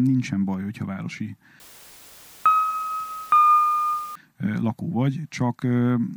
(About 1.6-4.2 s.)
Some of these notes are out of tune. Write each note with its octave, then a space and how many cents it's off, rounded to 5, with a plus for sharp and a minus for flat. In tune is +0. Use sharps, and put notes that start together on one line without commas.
D#6 +35
D#6 -40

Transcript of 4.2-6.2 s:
lakó vagy, csak,